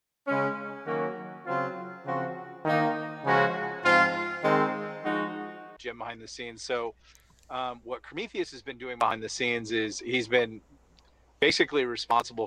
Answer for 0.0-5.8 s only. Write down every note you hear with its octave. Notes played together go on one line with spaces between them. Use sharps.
C#3 G#3 C#4
D#3 F#3 A#3 C#4 F#4
C#3 F#3 C4 F4
C#3 F3 C4 F#4
D#3 A#3 D#4
C#3 F3 G#3 C#4 F#4
G#2 F3 C4 F4
D#3 G#3 C4
F3 G#3 D#4 F#4